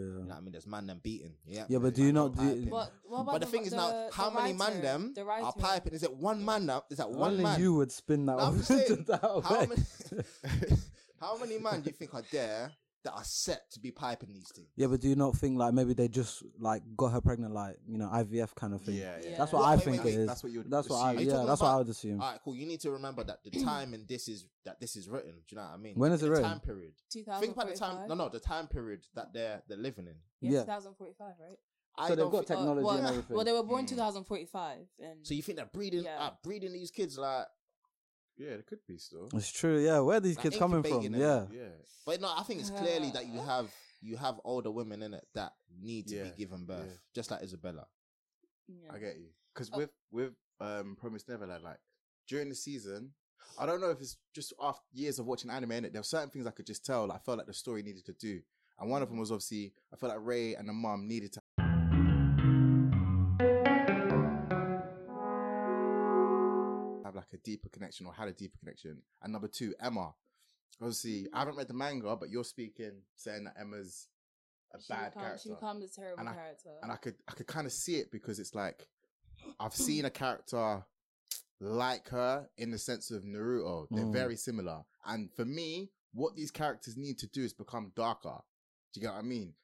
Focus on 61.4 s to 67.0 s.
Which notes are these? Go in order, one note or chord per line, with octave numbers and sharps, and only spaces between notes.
E2
E3 C#4
C#2 C#3
C3 D#3
F#2
B3
C#4
G3
D2
F#3
G#3 B3
F#4